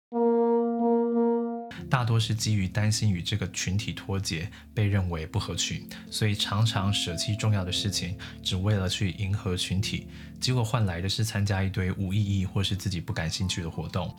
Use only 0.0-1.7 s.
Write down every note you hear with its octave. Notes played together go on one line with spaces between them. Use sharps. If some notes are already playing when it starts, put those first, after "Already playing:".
A#3
A#3
A#3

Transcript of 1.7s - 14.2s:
大多是基于担心与这个群体脱节，被认为不合群，所以常常舍弃重要的事情，只为了去迎合群体，结果换来的是参加一堆无意义或是自己不感兴趣的活动。